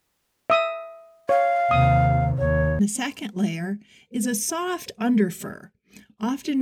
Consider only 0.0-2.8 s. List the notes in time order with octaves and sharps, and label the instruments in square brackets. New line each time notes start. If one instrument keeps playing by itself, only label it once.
[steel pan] E5 D#6
[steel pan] C#5 [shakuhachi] F5
[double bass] D#2 C3 [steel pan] D#6
[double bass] D#2 [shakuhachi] C#5